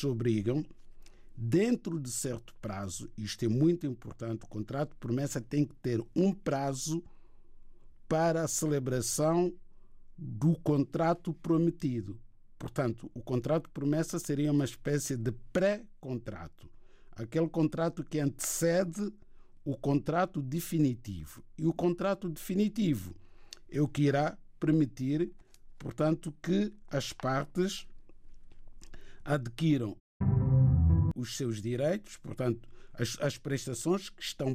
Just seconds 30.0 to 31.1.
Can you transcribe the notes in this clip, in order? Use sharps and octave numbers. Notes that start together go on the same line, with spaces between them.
G#1 C3 G3
C3 C4
E2
G1 E3